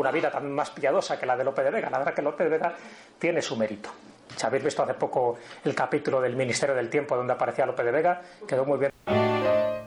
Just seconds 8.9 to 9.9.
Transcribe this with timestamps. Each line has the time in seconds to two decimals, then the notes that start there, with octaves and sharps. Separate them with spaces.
9.07 A2 D4 F#4 G4 D#5
9.41 C5 D#5